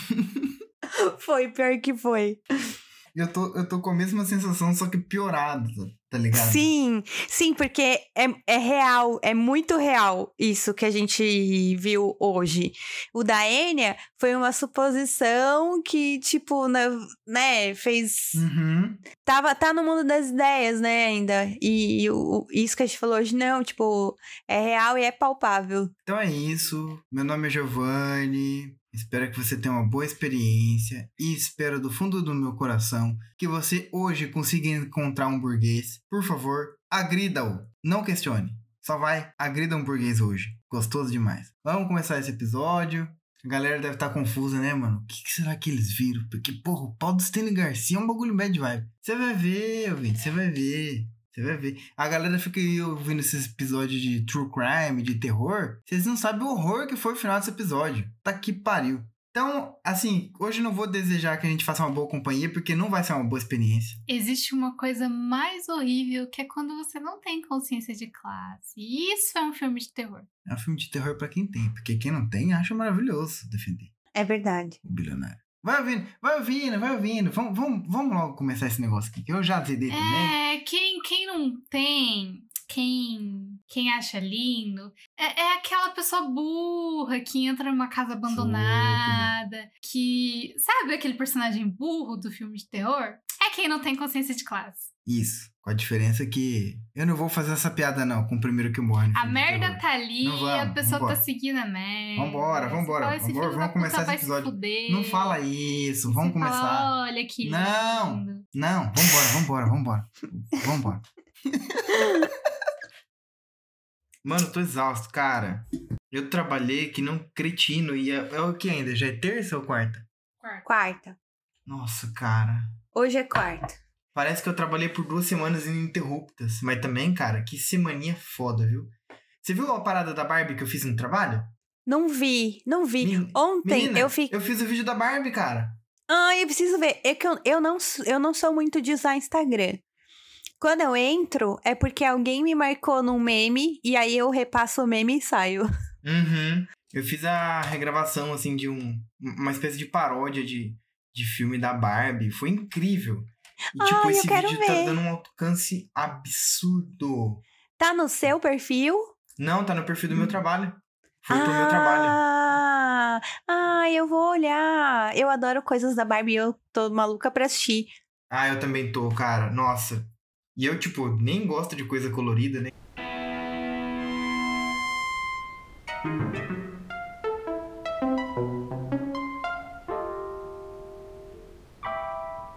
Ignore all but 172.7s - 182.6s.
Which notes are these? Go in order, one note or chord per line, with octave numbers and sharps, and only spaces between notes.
B3 E4
C6
D#5 E5 F#5 A#5 C#7
D#3 D#4 F4 G#4
A2 C#3 F3 G3 C4 D#4
G4 A4 D#5 E5
F#3
F5
A4
E4
E5
C4
B5
B2
C3
C#4
C6
F5
F4 G4 A4 D#5
E5 G5 B5 C#6 D6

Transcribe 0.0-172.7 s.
foi, pior que foi. Eu tô, eu tô com a mesma sensação, só que piorado, tá ligado? Sim, sim, porque é, é real, é muito real isso que a gente viu hoje. O da Enya foi uma suposição que, tipo, né, né fez. Uhum. Tava, tá no mundo das ideias, né, ainda. E, o, isso que a gente falou hoje, não, tipo, é real e é palpável. Então é isso. Meu nome é Giovanni. Espero que você tenha uma boa experiência e espero do fundo do meu coração que você hoje consiga encontrar um burguês. Por favor, agrida-o. Não questione. Só vai, agrida um burguês hoje. Gostoso demais. Vamos começar esse episódio. A galera deve estar confusa, né, mano? O que, que será que eles viram? Porque, porra, o pau do Stanley Garcia é um bagulho bad vibe. Você vai ver, ouvinte, você vai ver. Você vai ver. A galera fica aí ouvindo esses episódios de true crime, de terror. Vocês não sabem o horror que foi o final desse episódio. Tá que pariu. Então, assim, hoje eu não vou desejar que a gente faça uma boa companhia, porque não vai ser uma boa experiência. Existe uma coisa mais horrível que é quando você não tem consciência de classe. E isso é um filme de terror. É um filme de terror pra quem tem, porque quem não tem acha maravilhoso defender É verdade. o bilionário. Vai ouvindo, vai ouvindo, vai ouvindo. Vamos, vamos, vamos logo começar esse negócio aqui, que eu já zedei também. É, quem, quem não tem, quem, quem acha lindo, é, é aquela pessoa burra que entra numa casa abandonada, que. Sabe aquele personagem burro do filme de terror? Quem não tem consciência de classe. Isso. Com a diferença que eu não vou fazer essa piada, não, com o primeiro que morre. A merda tá ali Não vamos, a pessoa vambora. tá seguindo a merda. Vambora, vambora, fala, "Esse vambora, vamos começar esse episódio. fuder." Não fala isso, vamos Você começar. fala, Olha que Não. lindo. Não, vambora, vambora, vambora. Vambora. Mano, eu tô exausto, cara. Eu trabalhei que não cretino e é, é o que ainda? Já é terça ou quarta? Quarta. Nossa, cara. Hoje é quarta. Parece que eu trabalhei por duas semanas ininterruptas. Mas também, cara, que semaninha foda, viu? Você viu a parada da Barbie que eu fiz no trabalho? Não vi, não vi. Ontem Menina, eu fiquei. Eu fiz o vídeo da Barbie, cara. Ah, eu preciso ver. É que eu, eu, não, eu não sou muito de usar Instagram. Quando eu entro, é porque alguém me marcou num meme e aí eu repasso o meme e saio. Uhum. Eu fiz a regravação, assim, de um, uma espécie de paródia de, de filme da Barbie. Foi incrível. E, tipo, Ai, eu esse vídeo tá ver. dando um alcance absurdo. Tá no seu perfil? Não, tá no perfil do Hum. meu trabalho. Foi pro meu trabalho. Ah, ah, eu vou olhar. Eu adoro coisas da Barbie, eu tô maluca pra assistir. Ah, eu também tô, cara. Nossa. E eu, tipo, nem gosto de coisa colorida, né?